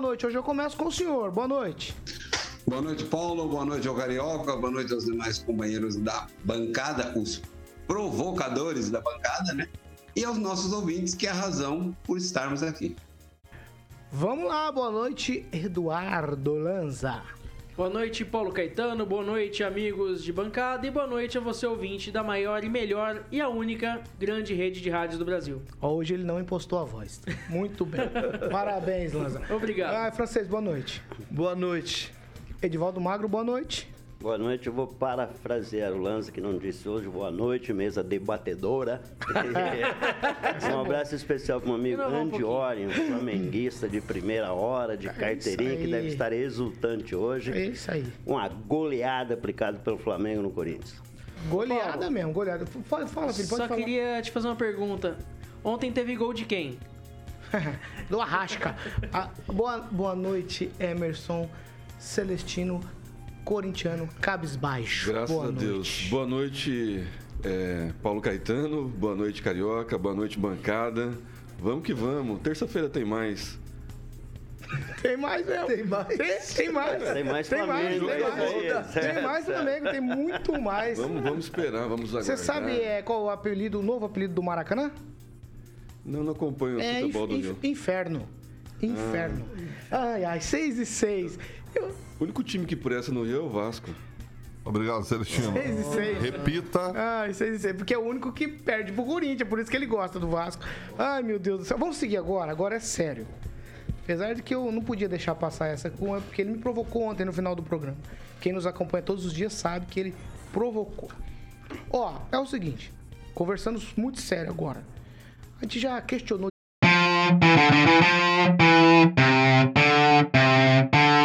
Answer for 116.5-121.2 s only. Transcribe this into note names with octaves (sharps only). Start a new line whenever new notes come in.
F3
E3
D3
D3
E3
F3
E3
C3
D3
C3
D3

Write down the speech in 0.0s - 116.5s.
noite. Hoje eu começo com o senhor. Boa noite. Boa noite, Paulo. Boa noite ao Carioca. Boa noite aos demais companheiros da bancada, os provocadores da bancada, né? E aos nossos ouvintes, que é a razão por estarmos aqui. Vamos lá, boa noite, Eduardo Lanza. Boa noite, Paulo Caetano. Boa noite, amigos de bancada. E boa noite a você, ouvinte da maior e melhor e a única grande rede de rádios do Brasil. Hoje ele não impostou a voz. Muito bem. Parabéns, Lanza. Obrigado. Ah, francês, boa noite. Boa noite. Edivaldo Magro, boa noite. Boa noite, eu vou parafrasear o Lanza que não disse hoje. Boa noite, mesa debatedora. um abraço especial para o amigo Andy um flamenguista de primeira hora, de é carteirinha, que deve estar exultante hoje. É isso aí. Uma goleada aplicada pelo Flamengo no Corinthians. Goleada Paulo, mesmo, goleada. Fala, fala filho, pode Só falar. queria te fazer uma pergunta. Ontem teve gol de quem? Do Arrasca. Ah, boa, boa noite, Emerson Celestino corintiano cabisbaixo. Graças boa a noite. Deus. Boa noite, é, Paulo Caetano. Boa noite, Carioca. Boa noite, bancada. Vamos que vamos. Terça-feira tem mais. Tem mais mesmo. Tem mais. Tem, tem mais. Tem mais Tem mais, Flamengo. tem mais. É, Tem mais Flamengo, tem muito mais. Vamos, vamos esperar, vamos aguardar. Você sabe é, qual o apelido, o novo apelido do Maracanã? Não, não acompanho o É futebol do inf- Rio. Inferno. Inferno. Ai, ai, 6 e 6. O único time que presta no Rio é o Vasco. Obrigado, Celestino. 6 e 6. Repita. Ai, 6 e 6. Porque é o único que perde pro Corinthians, por isso que ele gosta do Vasco. Ai, meu Deus do céu. Vamos seguir agora, agora é sério. Apesar de que eu não podia deixar passar essa, com- porque ele me provocou ontem no final do programa. Quem nos acompanha todos os dias sabe que ele provocou. Ó, é o seguinte, conversando muito sério agora. A gente já questionou